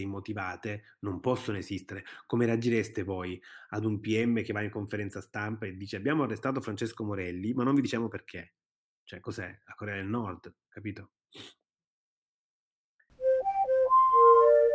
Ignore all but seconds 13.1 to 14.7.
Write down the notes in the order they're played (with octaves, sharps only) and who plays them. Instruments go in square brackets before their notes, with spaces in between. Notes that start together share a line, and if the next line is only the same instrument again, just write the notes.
[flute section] C5
G5
C5
C6
A#4
D5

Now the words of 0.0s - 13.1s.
immotivate non possono esistere. Come reagireste voi ad un PM che va in conferenza stampa e dice abbiamo arrestato Francesco Morelli, ma non vi diciamo perché? Cioè, cos'è? La Corea del Nord, capito?